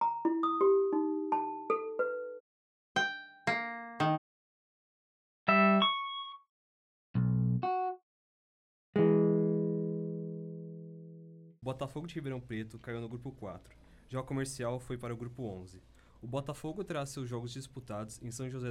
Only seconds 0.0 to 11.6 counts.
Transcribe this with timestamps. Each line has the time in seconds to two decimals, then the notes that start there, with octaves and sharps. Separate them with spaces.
0.01 A#5
0.25 E4
0.43 D#6
0.61 G4
0.93 D#4
1.32 A5
1.70 A4
1.99 B4
2.96 G5
3.47 A#3
4.00 D#3
5.48 G3 E5
5.82 C#6
7.15 B1
7.63 F#4
8.96 E3 G#3